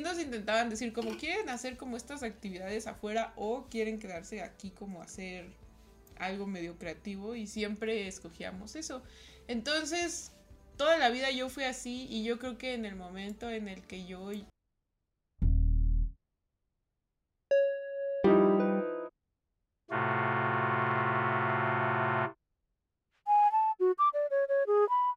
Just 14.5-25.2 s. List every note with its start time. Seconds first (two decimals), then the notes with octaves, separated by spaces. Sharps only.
15.42 D#1
17.51 C#5
18.24 F3 G3 D#4 E4 G4
18.60 B4
19.91 A2 C3 A3 F4 F#4
23.27 G#5
23.52 A5
23.80 F#4
23.98 D6
24.14 D5
24.30 C#5
24.48 C#5
24.67 G#4
24.89 B5